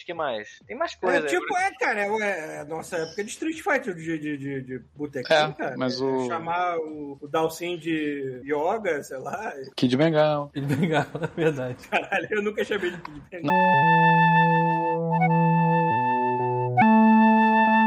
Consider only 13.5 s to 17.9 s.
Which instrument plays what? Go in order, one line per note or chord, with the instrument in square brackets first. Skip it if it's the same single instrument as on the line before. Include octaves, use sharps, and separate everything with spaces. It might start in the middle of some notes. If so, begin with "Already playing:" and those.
Already playing: [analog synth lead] F#3 [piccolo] A5
[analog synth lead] C#3
E3
[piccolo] A5
F#5
A5
[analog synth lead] A2
B2
B2
[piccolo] F#5
[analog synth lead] A3 [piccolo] A5
[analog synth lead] A3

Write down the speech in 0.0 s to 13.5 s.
que mais? Tem mais É, tipo, é, cara, é, é a nossa época de Street Fighter de, de, de, de botequinho, É, cara. mas É, o- Chamar o, o Dalsin de Yoga, sei lá. Kid Bengal. Ele bengala, na verdade. Caralho, eu nunca chamei de Kid Bengala.